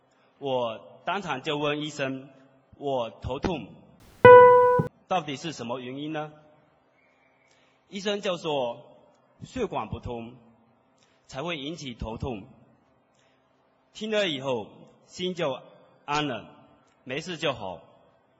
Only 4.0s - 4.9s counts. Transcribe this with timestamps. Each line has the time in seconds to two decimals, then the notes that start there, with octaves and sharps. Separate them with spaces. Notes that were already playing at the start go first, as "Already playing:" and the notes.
4.25 B4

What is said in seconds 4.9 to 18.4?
到底是什么原因呢？医生就说血管不通才会引起头痛。听了以后心就安了，没事就好。